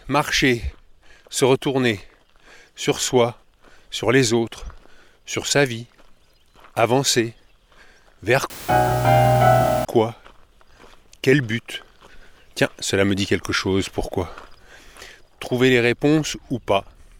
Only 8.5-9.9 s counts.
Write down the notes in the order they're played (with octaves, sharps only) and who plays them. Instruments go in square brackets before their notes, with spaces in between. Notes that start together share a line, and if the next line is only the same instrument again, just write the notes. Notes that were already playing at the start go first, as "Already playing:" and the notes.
[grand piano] B1 [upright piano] F#5 G#5
[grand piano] B1
[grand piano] B2 [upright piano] F5 G5
[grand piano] G#3
[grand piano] G#3 [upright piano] E5 F#5
[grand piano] B1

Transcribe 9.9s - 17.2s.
quoi? Quel but? Tiens, cela me dit quelque chose, pourquoi? Trouver les réponses ou pas?